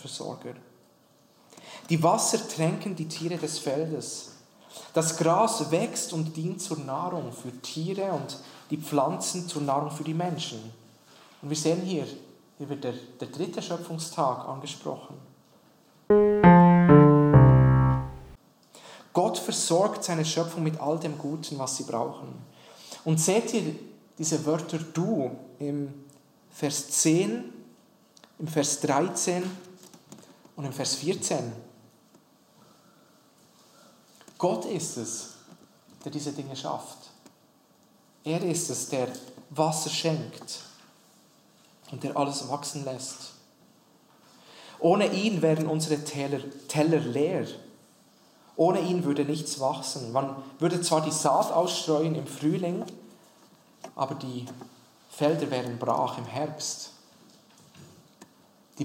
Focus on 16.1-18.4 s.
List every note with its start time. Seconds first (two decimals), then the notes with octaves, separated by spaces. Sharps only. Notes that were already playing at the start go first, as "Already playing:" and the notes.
Already playing: G#3
16.44 F3
16.89 D3
17.33 C2